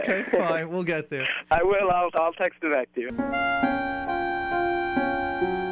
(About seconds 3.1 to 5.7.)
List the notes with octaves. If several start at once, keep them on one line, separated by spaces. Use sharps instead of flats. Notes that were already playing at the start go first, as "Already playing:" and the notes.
Already playing: A#3
C#4
F5
C#4 G5
F4 G5
F4
C#4
F#3